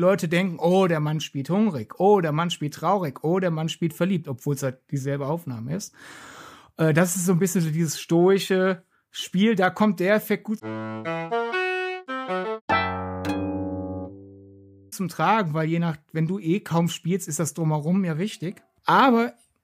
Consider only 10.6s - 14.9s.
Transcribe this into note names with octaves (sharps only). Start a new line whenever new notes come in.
A2
E3
A#3
F#4
C4
F#3
A3
F#2 E5 G5 A5
G2 G#5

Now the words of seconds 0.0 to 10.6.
Leute denken, oh, der Mann spielt hungrig, oh, der Mann spielt traurig, oh, der Mann spielt verliebt, obwohl es halt dieselbe Aufnahme ist. Äh, das ist so ein bisschen so dieses stoische Spiel, da kommt der Effekt gut